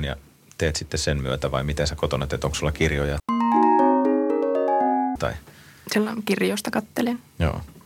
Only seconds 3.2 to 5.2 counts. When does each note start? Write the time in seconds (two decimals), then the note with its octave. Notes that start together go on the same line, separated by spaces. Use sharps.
3.29 A#3 C6
3.40 A#5
3.52 D#4 F#4 G#5
3.63 A#5
3.79 C4 C#5
4.05 D#4 G#4
4.30 C#4 A#4
4.43 C#5
4.55 F#4 D#5
4.68 G#5
4.80 C4 F#5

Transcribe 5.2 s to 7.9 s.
tai... Sillä kirjoista kattelen. Joo.